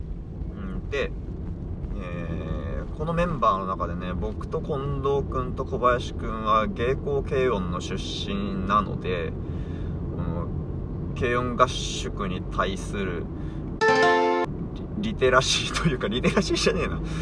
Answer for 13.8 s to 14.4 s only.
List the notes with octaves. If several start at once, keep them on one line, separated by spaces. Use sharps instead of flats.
A4
C4
A4
F4